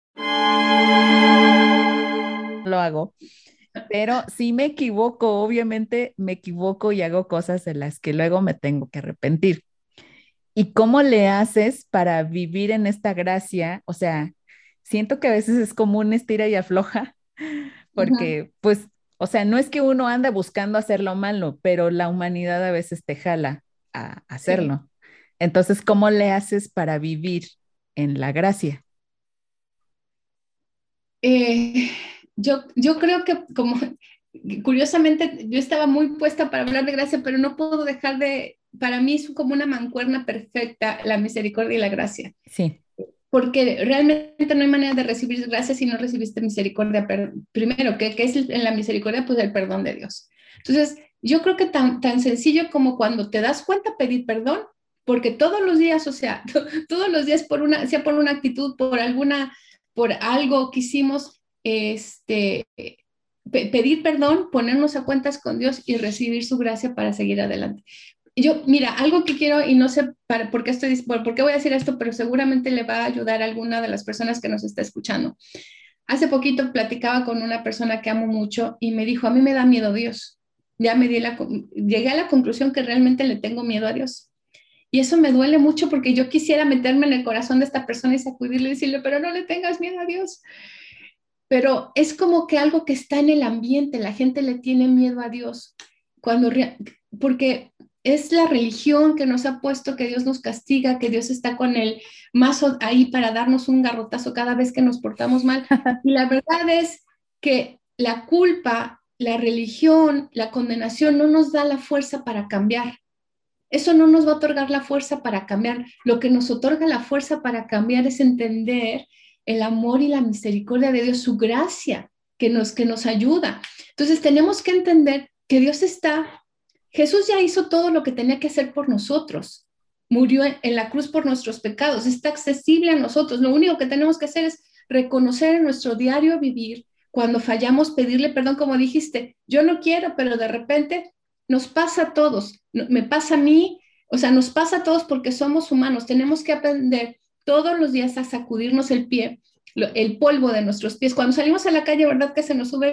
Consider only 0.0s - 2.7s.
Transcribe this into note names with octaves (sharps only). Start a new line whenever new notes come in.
A3 D4 G#5 C6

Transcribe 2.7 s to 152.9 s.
lo hago. Pero si me equivoco, obviamente me equivoco y hago cosas de las que luego me tengo que arrepentir. ¿Y cómo le haces para vivir en esta gracia? O sea, siento que a veces es como un estira y afloja, porque pues, o sea, no es que uno anda buscando hacer lo malo, pero la humanidad a veces te jala a hacerlo. Entonces, ¿cómo le haces para vivir en la gracia? Eh, yo, yo creo que como curiosamente yo estaba muy puesta para hablar de gracia, pero no puedo dejar de, para mí es como una mancuerna perfecta la misericordia y la gracia. Sí. Porque realmente no hay manera de recibir gracia si no recibiste misericordia. primero, ¿qué, ¿qué, es en la misericordia? Pues el perdón de Dios. Entonces, yo creo que tan, tan sencillo como cuando te das cuenta pedir perdón, porque todos los días, o sea, todos los días por una, sea por una actitud, por alguna, por algo que hicimos, este, pedir perdón, ponernos a cuentas con Dios y recibir su gracia para seguir adelante. Yo, mira, algo que quiero, y no sé para, por, qué estoy, por, qué voy a decir esto, pero seguramente le va a ayudar a alguna de las personas que nos está escuchando. Hace poquito platicaba con una persona que amo mucho y me dijo, a mí me da miedo Dios. Ya me di la, llegué a la conclusión que realmente le tengo miedo a Dios. Y eso me duele mucho porque yo quisiera meterme en el corazón de esta persona y sacudirle y decirle, pero no le tengas miedo a Dios. Pero es como que algo que está en el ambiente, la gente le tiene miedo a Dios, cuando porque es la religión que nos ha puesto que Dios nos castiga, que Dios está con el mazo ahí para darnos un garrotazo cada vez que nos portamos mal. Y la verdad es que la culpa, la religión, la condenación no nos da la fuerza para cambiar. Eso no nos va a otorgar la fuerza para cambiar. Lo que nos otorga la fuerza para cambiar es entender el amor y la misericordia de Dios, su gracia que nos, que nos ayuda. Entonces tenemos que entender que Dios está, Jesús ya hizo todo lo que tenía que hacer por nosotros. Murió en la cruz por nuestros pecados, está accesible a nosotros. Lo único que tenemos que hacer es reconocer en nuestro diario vivir, cuando fallamos, pedirle perdón, como dijiste, yo no quiero, pero de repente nos pasa a todos, me pasa a mí, o sea, nos pasa a todos porque somos humanos. Tenemos que aprender todos los días a sacudirnos el pie, el polvo de nuestros pies. Cuando salimos a la calle, ¿verdad que se nos sube